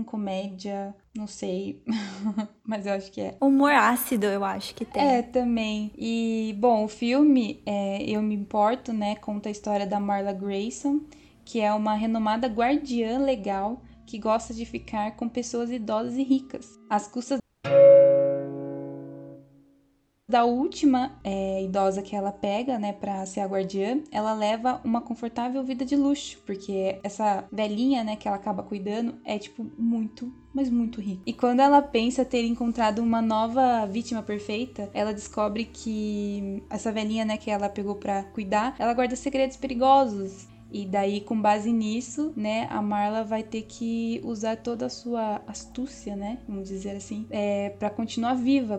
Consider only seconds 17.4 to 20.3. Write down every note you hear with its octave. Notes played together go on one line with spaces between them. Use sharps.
C#3 E3 C#4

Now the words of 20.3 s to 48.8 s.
da última é, idosa que ela pega, né, pra ser a guardiã, ela leva uma confortável vida de luxo, porque essa velhinha, né, que ela acaba cuidando é, tipo, muito, mas muito rica. E quando ela pensa ter encontrado uma nova vítima perfeita, ela descobre que essa velhinha, né, que ela pegou pra cuidar, ela guarda segredos perigosos E daí, com base nisso, né, a Marla vai ter que usar toda a sua astúcia, né, vamos dizer assim, é, para continuar viva,